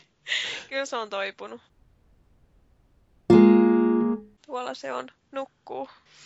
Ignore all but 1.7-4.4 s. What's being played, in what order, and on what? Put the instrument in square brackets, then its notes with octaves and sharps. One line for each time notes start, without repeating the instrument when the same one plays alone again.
[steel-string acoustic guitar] G#3 A#3 [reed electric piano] F4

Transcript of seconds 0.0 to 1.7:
Kyllä se on toipunut.